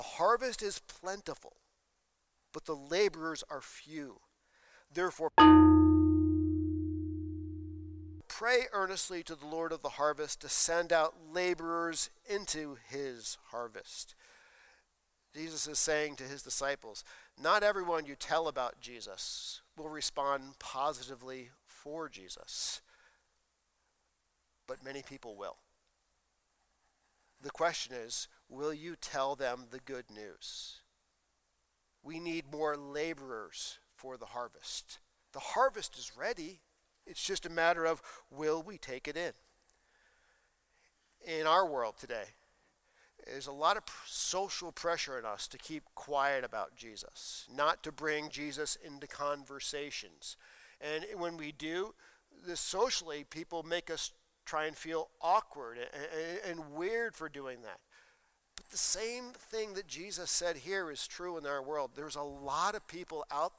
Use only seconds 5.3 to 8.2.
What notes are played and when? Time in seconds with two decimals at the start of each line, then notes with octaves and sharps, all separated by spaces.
5.38 F2 D#4